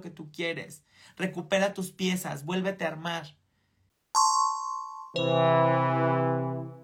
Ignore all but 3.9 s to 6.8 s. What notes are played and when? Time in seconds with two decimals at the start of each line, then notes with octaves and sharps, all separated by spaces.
4.15 A5 C6 C#6
5.16 C3 E3 C5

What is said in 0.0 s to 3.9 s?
que tú quieres. Recupera tus piezas, vuélvete a armar.